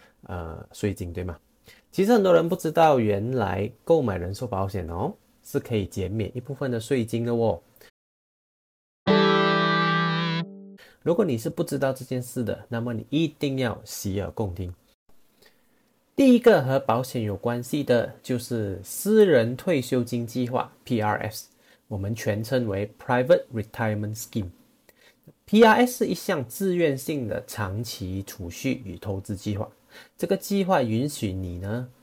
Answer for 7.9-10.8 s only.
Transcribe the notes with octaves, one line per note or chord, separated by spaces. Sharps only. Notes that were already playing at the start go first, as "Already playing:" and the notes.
E3 G3 G4 A4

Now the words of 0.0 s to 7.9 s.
呃税金，对吗？其实很多人不知道，原来购买人寿保险哦，是可以减免一部分的税金的哦。